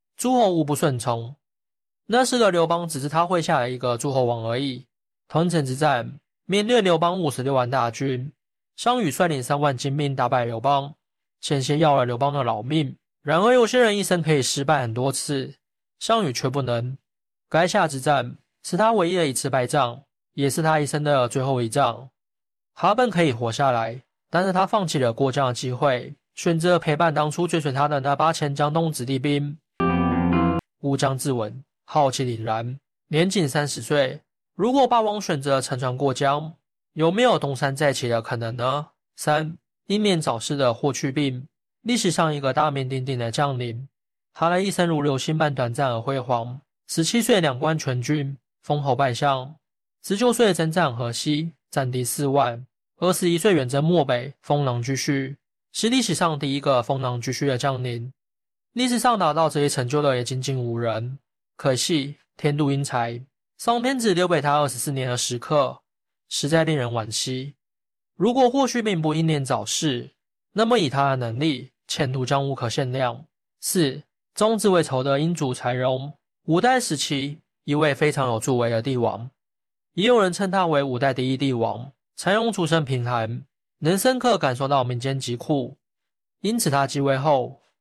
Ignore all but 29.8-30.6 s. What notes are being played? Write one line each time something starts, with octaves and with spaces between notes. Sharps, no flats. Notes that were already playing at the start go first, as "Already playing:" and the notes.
Already playing: F2 G4
B3
F2
E3 F4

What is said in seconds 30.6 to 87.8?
乌江自刎，浩气凛然，年仅三十岁。如果霸王选择乘船过江，有没有东山再起的可能呢？三英年早逝的霍去病，历史上一个大名鼎鼎的将领，他的一生如流星般短暂而辉煌。十七岁两关全军，封侯拜相；十九岁征战河西，战敌四万。二十一岁远征漠北，封狼居胥，是历史上第一个封狼居胥的将领。历史上达到这一成就的也仅仅五人。可惜天妒英才，上天子留给他二十四年的时刻，实在令人惋惜。如果霍去病不英年早逝，那么以他的能力，前途将无可限量。四宗子为仇的英主柴荣，五代时期一位非常有作为的帝王，也有人称他为五代第一帝王。柴荣出身贫寒，能深刻感受到民间疾苦，因此他继位后